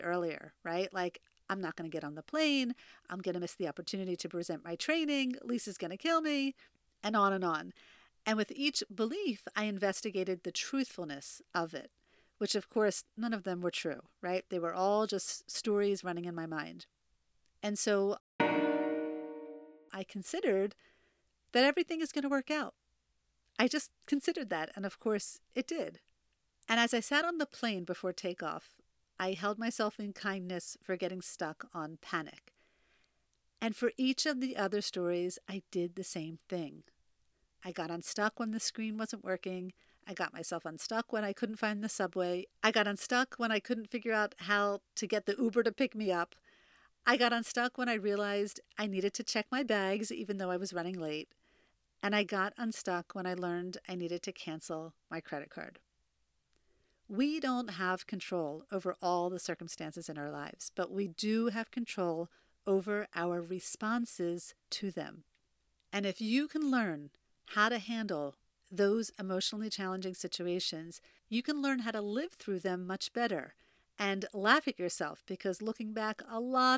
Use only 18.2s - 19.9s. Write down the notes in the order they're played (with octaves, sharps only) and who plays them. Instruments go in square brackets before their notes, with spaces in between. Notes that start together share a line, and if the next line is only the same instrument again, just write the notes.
[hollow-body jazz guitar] D4 D#4 F#4 A#4